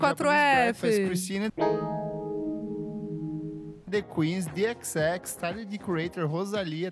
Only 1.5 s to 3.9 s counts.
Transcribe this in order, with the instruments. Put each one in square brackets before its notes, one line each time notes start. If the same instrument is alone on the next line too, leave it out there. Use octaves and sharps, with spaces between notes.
[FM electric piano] D#3 E3 G#3 A3 D#4 G#4